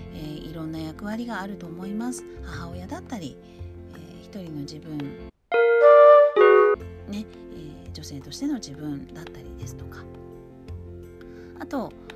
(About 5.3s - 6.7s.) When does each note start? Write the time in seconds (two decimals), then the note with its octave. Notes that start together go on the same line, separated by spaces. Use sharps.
5.52 A#4 F5
5.81 D5
6.36 F#4 G#4 B4